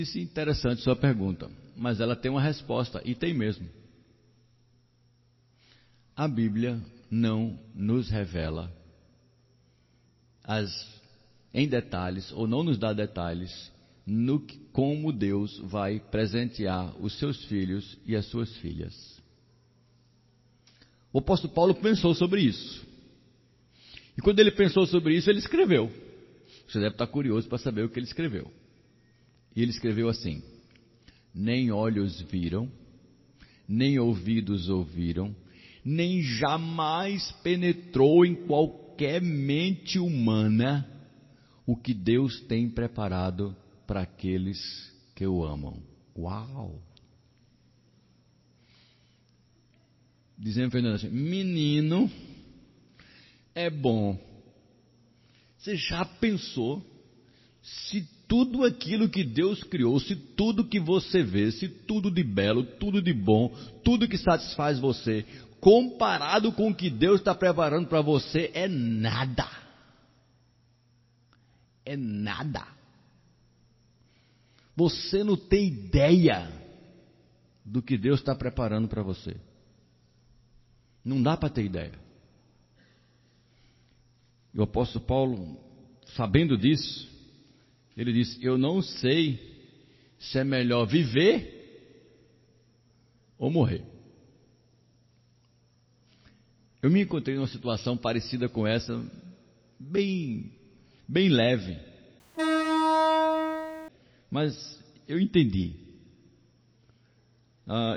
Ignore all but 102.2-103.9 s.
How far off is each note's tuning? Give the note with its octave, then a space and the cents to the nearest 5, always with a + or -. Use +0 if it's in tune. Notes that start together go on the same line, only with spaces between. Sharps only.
D#4 +30